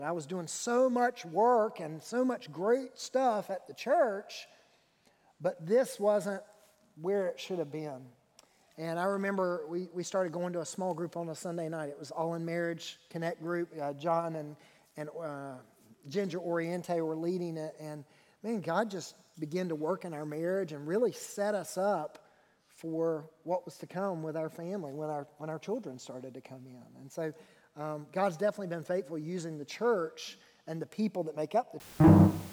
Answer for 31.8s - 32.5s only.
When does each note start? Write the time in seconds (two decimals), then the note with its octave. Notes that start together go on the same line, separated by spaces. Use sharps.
32.00 D#3
32.04 E3
32.07 G2